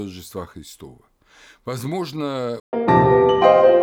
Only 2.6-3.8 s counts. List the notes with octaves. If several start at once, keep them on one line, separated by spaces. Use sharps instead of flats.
A#3
D#1 F2 C3 A5 D6 A#6
B3 G4
F#7
C5 D#5 F5 G5 C6
F4 C5